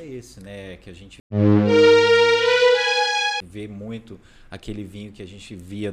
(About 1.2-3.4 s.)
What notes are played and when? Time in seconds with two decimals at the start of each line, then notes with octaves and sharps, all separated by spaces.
1.30 G#2
1.64 A#4
2.37 B4
2.71 G#5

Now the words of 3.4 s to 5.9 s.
vê muito aquele vinho que a gente via